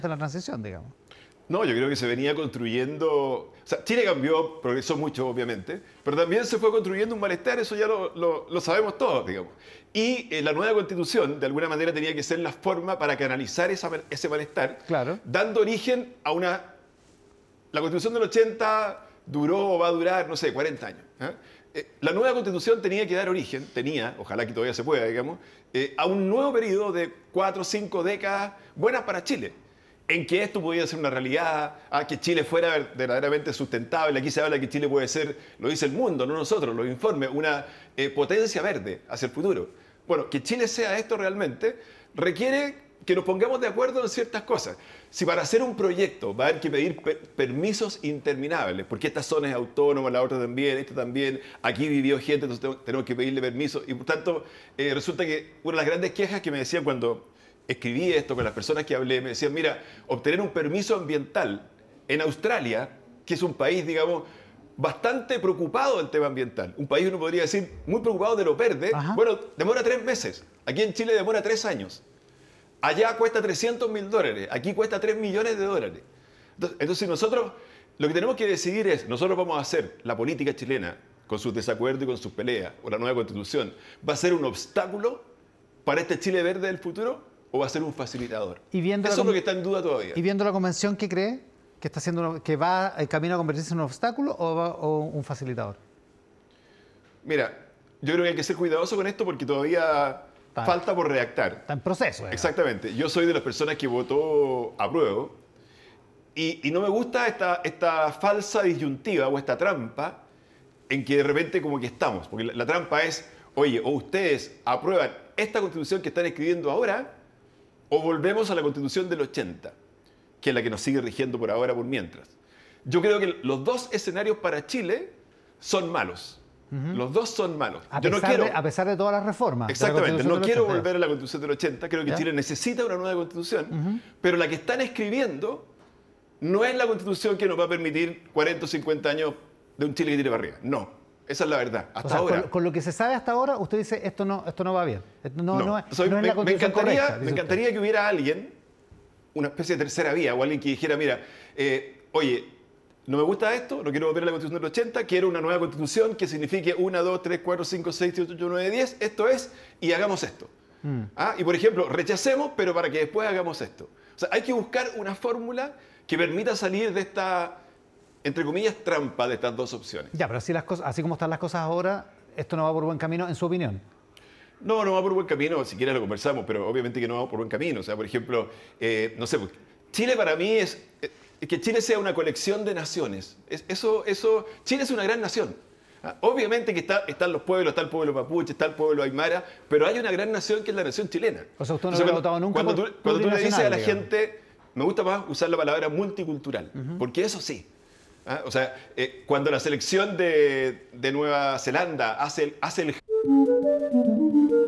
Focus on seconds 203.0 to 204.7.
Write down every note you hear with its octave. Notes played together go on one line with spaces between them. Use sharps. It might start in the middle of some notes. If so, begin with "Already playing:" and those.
A4
C#4
B4
D5
D5
B3
A3
D#4
D4
A#4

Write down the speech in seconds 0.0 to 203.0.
de la transición, digamos. No, yo creo que se venía construyendo. O sea, Chile cambió, progresó mucho, obviamente, pero también se fue construyendo un malestar, eso ya lo, lo- lo sabemos todos, digamos. Y eh, la nueva constitución, de alguna manera, tenía que ser la forma para canalizar esa- ese malestar, Claro. dando origen a una. La constitución del 80 duró o va a durar, no sé, 40 años. ¿eh? Eh, La nueva constitución tenía que dar origen, tenía, ojalá que todavía se pueda, digamos, a un nuevo periodo de cuatro o cinco décadas buenas para Chile, en que esto podía ser una realidad, a que Chile fuera verdaderamente sustentable. Aquí se habla que Chile puede ser, lo dice el mundo, no nosotros, los informes, una eh, potencia verde hacia el futuro. Bueno, que Chile sea esto realmente requiere que nos pongamos de acuerdo en ciertas cosas. Si para hacer un proyecto va a haber que pedir per- permisos interminables, porque esta zona es autónoma, la otra también, esta también, aquí vivió gente, entonces tenemos- que pedirle permiso. Y por tanto, eh, resulta que una de las grandes quejas que me decían cuando escribí esto con las personas que hablé, me decían, mira, obtener un permiso ambiental en Australia, que es un país, digamos, bastante preocupado del tema ambiental, un país, uno podría decir, muy preocupado de lo verde, Ajá. bueno, demora tres meses. Aquí en Chile demora tres años. Allá cuesta 300 mil dólares, aquí cuesta 3 millones de dólares. Entonces, entonces nosotros lo que tenemos que decidir es, nosotros vamos a hacer la política chilena con sus desacuerdos y con sus peleas, o la nueva constitución, ¿va a ser un obstáculo para este Chile verde del futuro o va a ser un facilitador? Y viendo Eso es lo que está en duda todavía. Y viendo la convención, ¿qué cree? ¿Que, está haciendo que va el camino a convertirse en un obstáculo o, va- o un facilitador? Mira, yo creo que hay que ser cuidadoso con esto porque todavía Está. falta por redactar. Está en proceso. digamos. Exactamente. Yo soy de las personas que votó a prueba y, y no me gusta esta, esta falsa disyuntiva o esta trampa en que de repente como que estamos. Porque la, la trampa es, oye, o ustedes aprueban esta constitución que están escribiendo ahora o volvemos a la constitución del 80, que es la que nos sigue rigiendo por ahora, por mientras. Yo creo que los dos escenarios para Chile son malos. Los dos son malos. A, Yo no pesar quiero... de, a pesar de todas las reformas. la Exactamente, no quiero 80. volver a la constitución del 80, creo que ¿Ya? Chile necesita una nueva constitución, pero la que están escribiendo no es la constitución que nos va a permitir 40 o 50 años de un Chile que tire para arriba. No, esa es la verdad, hasta O sea, ahora. Con, con lo que se sabe hasta ahora, usted dice esto no, esto no va bien. No, no, es, no es me, la me encantaría, correcta, me encantaría que hubiera alguien, una especie de tercera vía, o alguien que dijera, mira, eh, oye, no me gusta esto, no quiero volver a la constitución del 80, quiero una nueva constitución que signifique 1, 2, 3, 4, 5, 6, 7, 8, 9, 10, esto es, y hagamos esto. Mm. Ah, Y por ejemplo, rechacemos, pero para que después hagamos esto. O sea, hay que buscar una fórmula que permita salir de esta, entre comillas, trampa de estas dos opciones. Ya, pero así, las cosas, así como están las cosas ahora, esto no va por buen camino, en su opinión. No, no va por buen camino, si quieres lo conversamos, pero obviamente que no va por buen camino. O sea, por ejemplo, eh, no sé, Chile para mí es, eh, que Chile sea una colección de naciones. Es- eso, eso, Chile es una gran nación. Ah, Obviamente que está, están los pueblos, está el pueblo mapuche, está el pueblo aymara, pero hay una gran nación que es la nación chilena. O sea, usted no Entonces, hubiera cuando- votado nunca Cuando por tú, cuando tú le dices a la gente, me gusta más usar la palabra multicultural, porque eso sí. Ah, O sea, eh, cuando la selección de, de Nueva Zelanda hace el, hace el